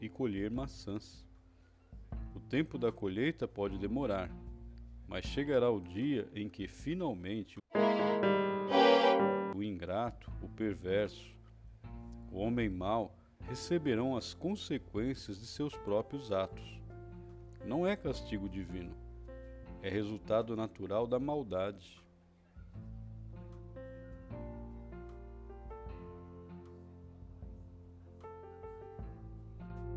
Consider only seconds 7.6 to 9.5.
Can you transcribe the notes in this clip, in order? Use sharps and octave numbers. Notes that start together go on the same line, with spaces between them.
G#3 A#3 E4 A#4
G#3
G3
A#3 C#4 G4 B4 G5
G3